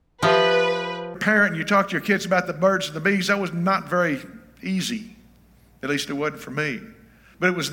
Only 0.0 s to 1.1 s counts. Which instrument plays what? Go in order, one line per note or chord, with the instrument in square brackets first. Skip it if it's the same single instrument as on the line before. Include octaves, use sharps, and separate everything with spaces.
[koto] F3 [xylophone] G4 E5 D#6 [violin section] B4